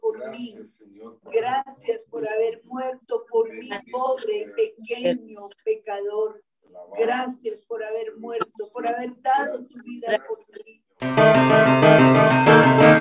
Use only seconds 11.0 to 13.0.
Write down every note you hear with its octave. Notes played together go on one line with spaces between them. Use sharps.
C3
D#3 A3
C3
D#3 A3
C3
D#3 A3
C3
D#3 A3
C3
D#3 A#3 D#4 A4
C3
D#3 A#3 D#4 A4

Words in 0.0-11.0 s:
por mí. Gracias por haber muerto por mí, pobre, pequeño, pecador. Gracias por haber muerto, por haber dado tu vida por mí.